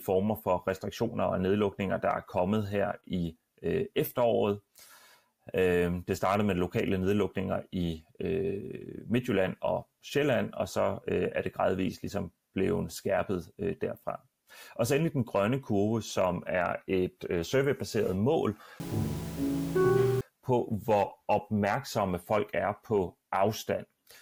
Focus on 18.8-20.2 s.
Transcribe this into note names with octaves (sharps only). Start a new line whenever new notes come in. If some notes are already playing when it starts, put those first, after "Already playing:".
Already playing: C#3 E3
D2
C#3 E3
F#4
E1 G4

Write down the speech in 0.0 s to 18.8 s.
former for restriktioner og nedlukninger, der er kommet her i øh, efteråret. Øh, det startede med lokale nedlukninger i øh, Midtjylland og Sjælland, og så øh, er det gradvist ligesom blevet skærpet øh, derfra. Og så endelig den grønne kurve, som er et øh, surveybaseret mål